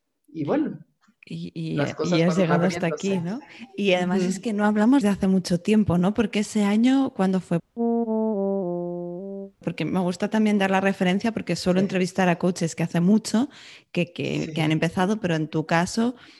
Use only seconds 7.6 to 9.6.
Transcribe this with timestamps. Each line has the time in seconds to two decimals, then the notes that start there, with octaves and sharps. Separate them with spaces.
7.78 A#3
8.06 A3
8.34 G3
8.63 F3
9.19 G3